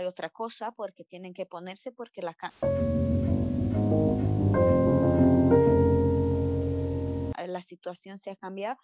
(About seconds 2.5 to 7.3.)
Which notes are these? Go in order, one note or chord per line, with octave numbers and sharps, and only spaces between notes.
F1 C#5
D#2
F1
G1
G1
G1
G#1
G#2
D#3
G#1
G#1
G2
F2 C5
F1
C#3
F2
C3
C3
C#3 A#4
F1